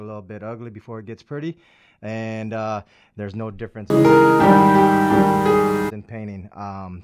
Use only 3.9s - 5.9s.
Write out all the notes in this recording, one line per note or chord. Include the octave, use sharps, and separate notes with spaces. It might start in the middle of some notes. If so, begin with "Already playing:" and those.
Already playing: C#3 E3 G#3 D#4 G#4
A#4
G#2 D#3 G3 G4
G4
G#2 D#3 G3 G4
G#4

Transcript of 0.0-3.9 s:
little bit ugly before it gets pretty, and uh, there's no difference